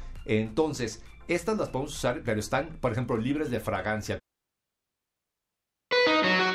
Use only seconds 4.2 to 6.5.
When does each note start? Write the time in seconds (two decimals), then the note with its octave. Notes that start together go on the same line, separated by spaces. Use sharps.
5.92 B4
6.07 D#4
6.24 F#3
6.39 F#4